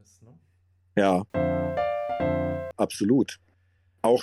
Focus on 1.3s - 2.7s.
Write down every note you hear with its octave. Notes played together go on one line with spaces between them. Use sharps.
F2 D3 F3 C5 E5
D5 F5
F5
F2 D3 F3 C5 E5